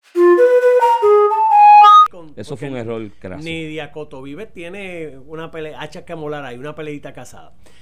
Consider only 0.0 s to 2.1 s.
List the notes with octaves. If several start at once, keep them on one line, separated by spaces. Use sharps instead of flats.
F4
B4
B4
A#5
G#4
A5
G#5
D#6